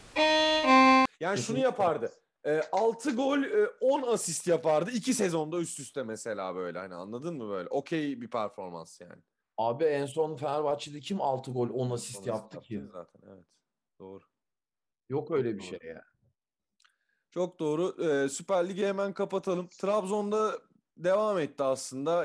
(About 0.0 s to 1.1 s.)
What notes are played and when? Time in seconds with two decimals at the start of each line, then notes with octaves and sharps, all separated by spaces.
0.16 D#4
0.66 C4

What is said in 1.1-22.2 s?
Yani şunu yapardı. E, 6 gol, e, 10 asist yapardı. 2 sezonda üst üste mesela böyle. Hani anladın mı böyle? Okey bir performans yani. Abi en son Fenerbahçe'de kim 6 gol 10 asist 10 yaptı ki? Zaten evet. Doğru. Yok öyle bir şey ya. Çok doğru. Ee, Süper Lig'i hemen kapatalım. Trabzon'da devam etti aslında.